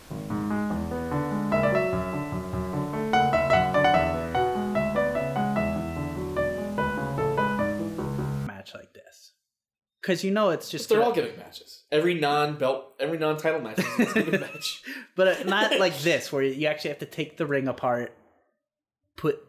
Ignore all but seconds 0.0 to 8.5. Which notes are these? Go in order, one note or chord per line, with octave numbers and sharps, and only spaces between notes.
G#1
G#2
G#3
E2
B3
D3
G#3
F#1 E5
D5
F#3 E5
F#2
D3
F#2
F#2
D3
A3
F#1 F#5
F#1 E5
E5
F#2 F#5
D3 D5
F#5
E2 E5
B3
B2 F#5
G#3
D2 E5
B3 D5
C#3 E5
G#3 F#5
E2 E5
E2
D3
F#3
E1 D5
G#3
D2 B4
C#3
A1 A4
G#3 B4
G#2 D5
E3
C#2
C#2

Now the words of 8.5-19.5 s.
match like this. Because you know it's just. They're gonna- all gimmick matches. Every non-belt, every non-title match is a gimmick match. but uh, not like this, where you actually have to take the ring apart. Put